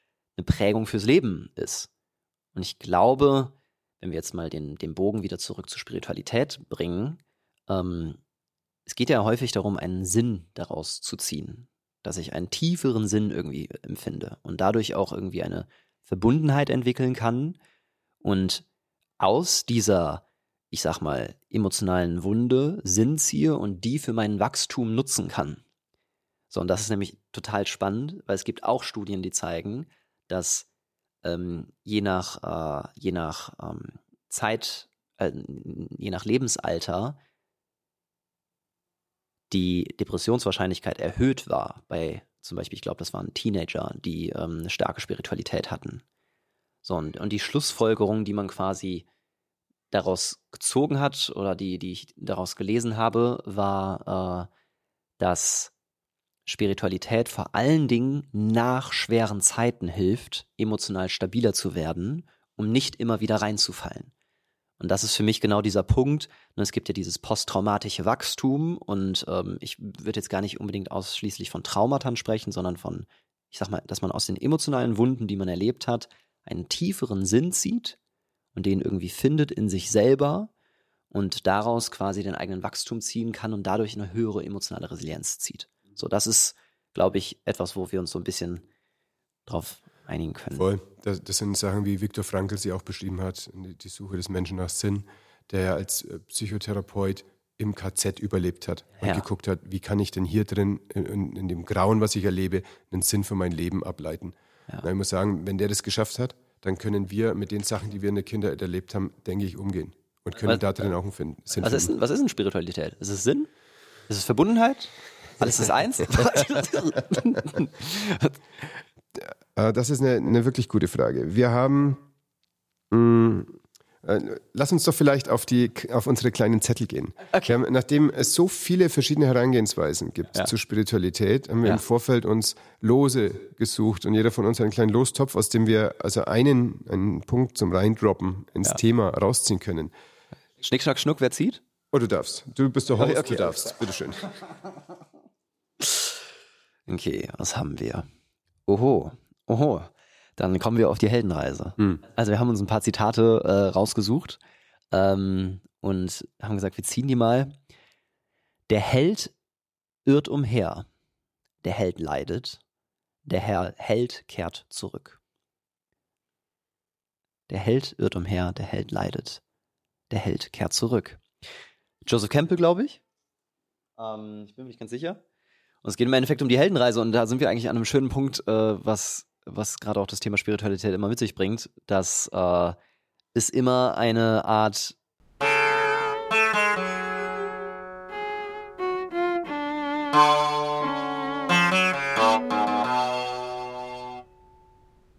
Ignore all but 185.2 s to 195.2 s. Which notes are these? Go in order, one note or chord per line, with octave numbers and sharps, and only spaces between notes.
C#3 A4
A3
G#3
F#3 G#4
G#4
F#4
F4
D4
D3
C#4
F3
F#3
C#3
A2 B3
G#2
G#2
B2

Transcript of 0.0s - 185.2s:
eine Prägung fürs Leben ist. Und ich glaube, wenn wir jetzt mal den, den Bogen wieder zurück zur Spiritualität bringen, ähm, es geht ja häufig darum, einen Sinn daraus zu ziehen, dass ich einen tieferen Sinn irgendwie empfinde und dadurch auch irgendwie eine Verbundenheit entwickeln kann und aus dieser ich sag mal, emotionalen Wunde Sinn ziehe und die für mein Wachstum nutzen kann. So, und das ist nämlich total spannend, weil es gibt auch Studien, die zeigen, dass ähm, je nach, äh, je nach ähm, Zeit, äh, je nach Lebensalter die Depressionswahrscheinlichkeit erhöht war bei zum Beispiel, ich glaube, das waren Teenager, die ähm, eine starke Spiritualität hatten. So, und, und die Schlussfolgerung, die man quasi daraus gezogen hat oder die, die ich daraus gelesen habe, war, äh, dass Spiritualität vor allen Dingen nach schweren Zeiten hilft, emotional stabiler zu werden, um nicht immer wieder reinzufallen. Und das ist für mich genau dieser Punkt. Und es gibt ja dieses posttraumatische Wachstum und ähm, ich würde jetzt gar nicht unbedingt ausschließlich von Traumata sprechen, sondern von, ich sag mal, dass man aus den emotionalen Wunden, die man erlebt hat, einen tieferen Sinn zieht und den irgendwie findet in sich selber und daraus quasi den eigenen Wachstum ziehen kann und dadurch eine höhere emotionale Resilienz zieht. So, das ist, glaube ich, etwas, wo wir uns so ein bisschen drauf einigen können. Voll. Das, das sind Sachen, wie Viktor Frankl sie auch beschrieben hat, die Suche des Menschen nach Sinn, der ja als äh, Psychotherapeut im KZ überlebt hat und Ja. geguckt hat, wie kann ich denn hier drin, in, in dem Grauen, was ich erlebe, einen Sinn für mein Leben ableiten. Na, ich muss sagen, wenn der das geschafft hat, dann können wir mit den Sachen, die wir in der Kindheit erlebt haben, denke ich, umgehen und können Was- da drin auch einen Sinn Was ist, finden. was ist denn Spiritualität? Ist es Sinn? Ist es Verbundenheit? Alles ist eins? Äh, Das ist eine, eine wirklich gute Frage. Wir haben, mh, äh, lass uns doch vielleicht auf, die, auf unsere kleinen Zettel gehen. Wir haben, nachdem es so viele verschiedene Herangehensweisen gibt Ja. zur Spiritualität, haben wir Ja. im Vorfeld uns Lose gesucht und jeder von uns hat einen kleinen Lostopf, aus dem wir also einen, einen Punkt zum Reindroppen ins Ja. Thema rausziehen können. Schnick, schnack, schnuck, wer zieht? Oh, du darfst. Du bist der Host, Okay, okay, du darfst. Bitteschön. Okay, was haben wir? Oho, oho. Dann kommen wir auf die Heldenreise. Also wir haben uns ein paar Zitate äh, rausgesucht ähm, und haben gesagt, wir ziehen die mal. Der Held irrt umher. Der Held leidet. Der Herr Held kehrt zurück. Der Held irrt umher, der Held leidet. Der Held kehrt zurück. Joseph Campbell, glaube ich. Ähm, ich bin mir nicht ganz sicher. Und es geht im Endeffekt um die Heldenreise und da sind wir eigentlich an einem schönen Punkt, äh, was, was gerade auch das Thema Spiritualität immer mit sich bringt, dass äh, es immer eine Art